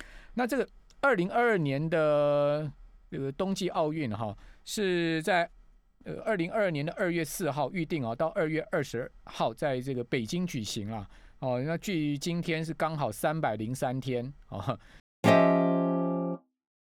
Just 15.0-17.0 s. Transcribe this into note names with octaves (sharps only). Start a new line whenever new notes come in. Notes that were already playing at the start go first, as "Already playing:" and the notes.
F3 C#4 G4 C5 D#5 E5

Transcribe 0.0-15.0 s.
那这个二零二二年的这个冬季奥运哈，是在呃二零二二年的二月四号预定啊，到二月二十号在这个北京举行啊。哦，那距今天是刚好三百零三天啊。